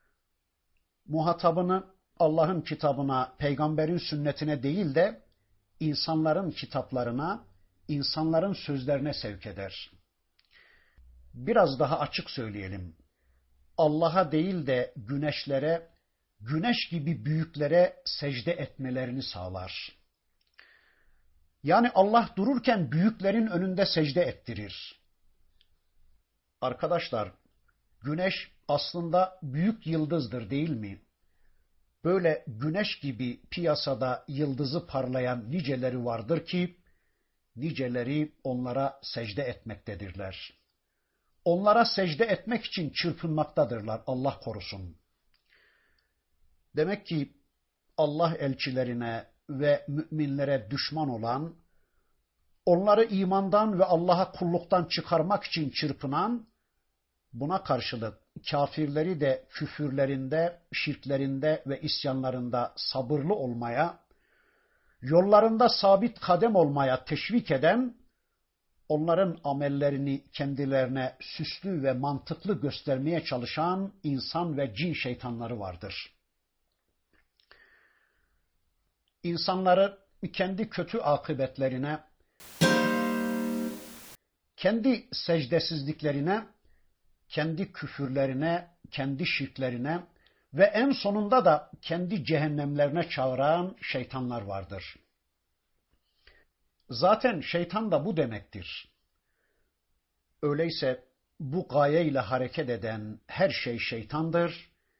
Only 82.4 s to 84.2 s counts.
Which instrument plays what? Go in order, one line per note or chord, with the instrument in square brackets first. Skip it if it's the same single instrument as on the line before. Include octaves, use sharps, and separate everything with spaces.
[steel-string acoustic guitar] G3 A#3 D#4 C5 F5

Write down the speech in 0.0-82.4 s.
Muhatabını Allah'ın kitabına, peygamberin sünnetine değil de insanların kitaplarına, insanların sözlerine sevk eder. Biraz daha açık söyleyelim. Allah'a değil de güneşlere, güneş gibi büyüklere secde etmelerini sağlar. Yani Allah dururken büyüklerin önünde secde ettirir. Arkadaşlar, güneş aslında büyük yıldızdır değil mi? Böyle güneş gibi piyasada yıldızı parlayan niceleri vardır ki, niceleri onlara secde etmektedirler. Onlara secde etmek için çırpınmaktadırlar, Allah korusun. Demek ki Allah elçilerine, ve müminlere düşman olan, onları imandan ve Allah'a kulluktan çıkarmak için çırpınan, buna karşılık kafirleri de küfürlerinde, şirklerinde ve isyanlarında sabırlı olmaya, yollarında sabit kadem olmaya teşvik eden, onların amellerini kendilerine süslü ve mantıklı göstermeye çalışan insan ve cin şeytanları vardır.'' İnsanları kendi kötü akıbetlerine,